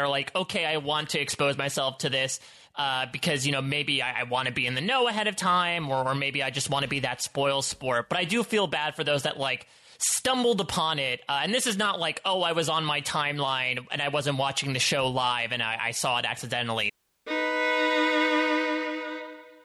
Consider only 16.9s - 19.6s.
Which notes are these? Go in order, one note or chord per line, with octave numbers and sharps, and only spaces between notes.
D#4 B4